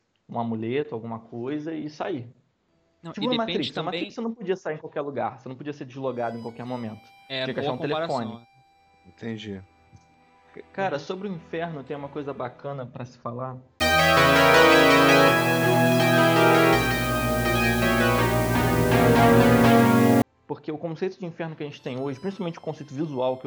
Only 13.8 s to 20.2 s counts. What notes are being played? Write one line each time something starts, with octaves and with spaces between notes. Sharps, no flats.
E2 D#5 G5
C#5 E5
C#3 B4 D#5
A#4 C#5
E3 B4 D#5
C#5 E5
E3 D#5 G5
E5 G#5
B2
B2
G#5
B2 D#5 G5
E4 G#4
B2 G4 A#4
A#4 C#5
A#1 D#5 G5
D#5 G5
A#2
A#2 D#5 G5
G#5
D#5 G5
A#1 C#5 E5
B4 D#5
B2 D#4 G4
E2 B3 D#4
B2 A#3 C#4
A#3 C#4
B2
B3
G#2 A#3 C#4